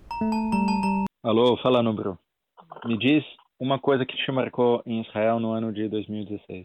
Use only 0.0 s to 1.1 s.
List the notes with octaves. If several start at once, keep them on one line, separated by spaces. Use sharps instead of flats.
A#5
A3
A5
G3 A#5
A5
G3 A#5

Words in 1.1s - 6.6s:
Alô, fala, Nubro. Me diz uma coisa que te marcou em Israel no ano de 2016.